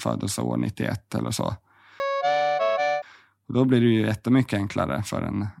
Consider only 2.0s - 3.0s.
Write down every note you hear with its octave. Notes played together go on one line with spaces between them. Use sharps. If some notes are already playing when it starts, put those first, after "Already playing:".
Already playing: C#5
D5 F#5
C#5 E5
D5 F#5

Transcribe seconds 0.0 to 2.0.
födelseår 91 eller så.